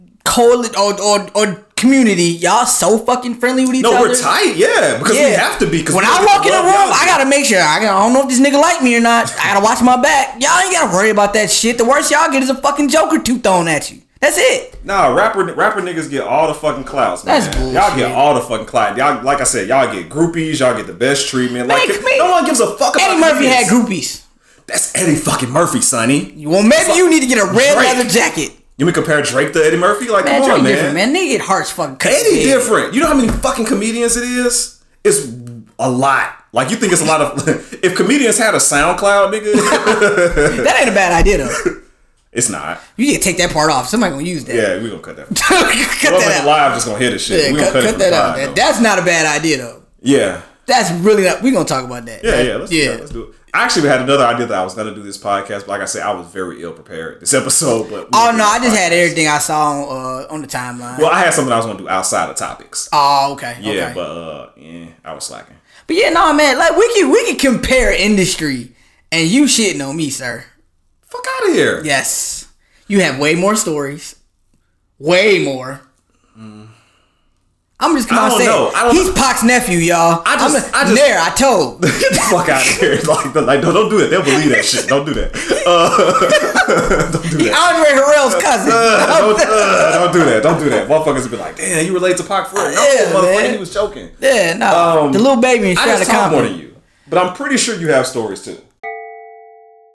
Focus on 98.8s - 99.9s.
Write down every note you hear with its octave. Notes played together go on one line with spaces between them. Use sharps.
A4 F5 G5 B6 C#7